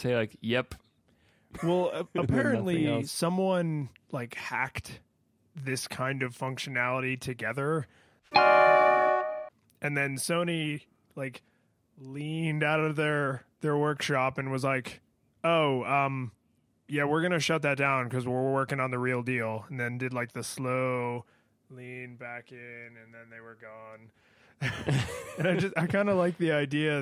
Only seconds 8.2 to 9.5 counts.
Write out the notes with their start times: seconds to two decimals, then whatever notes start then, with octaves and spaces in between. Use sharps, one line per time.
8.36 F#4 D5 D#5 G#5 C6 F6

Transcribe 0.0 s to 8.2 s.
say like, "Yep, Well, apparently someone like hacked this kind of functionality together